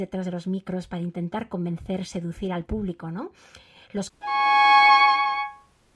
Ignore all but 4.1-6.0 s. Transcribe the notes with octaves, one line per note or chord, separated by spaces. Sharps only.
G#5 C#6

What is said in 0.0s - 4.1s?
detrás de los micros para intentar convencer, seducir al público, ¿no? Los